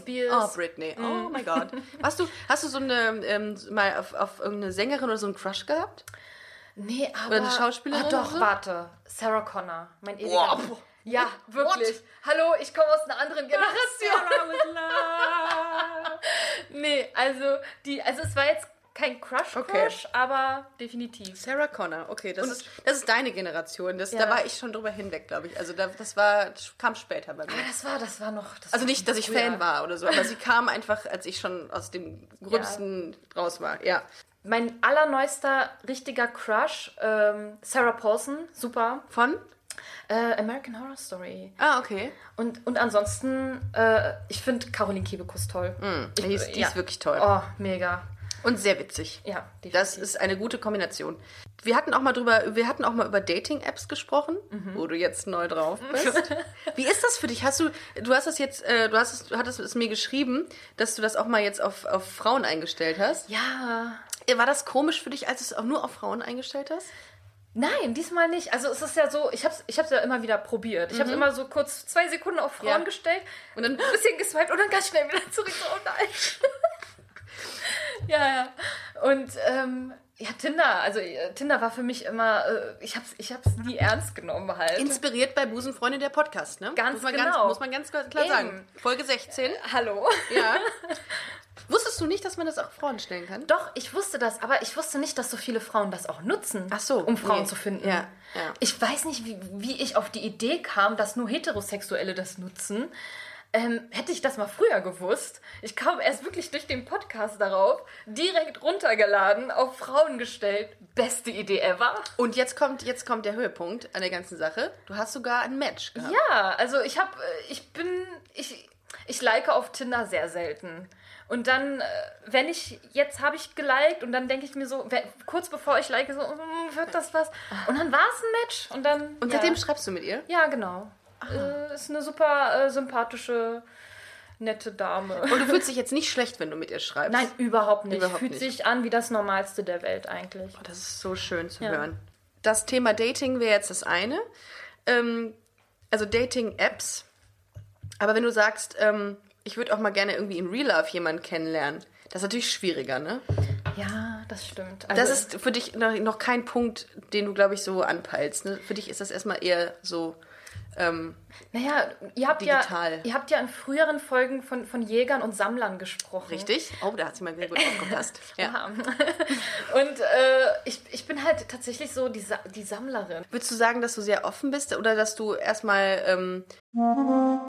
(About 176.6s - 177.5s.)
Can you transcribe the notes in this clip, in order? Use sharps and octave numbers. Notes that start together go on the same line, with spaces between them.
A#3
C#4
C4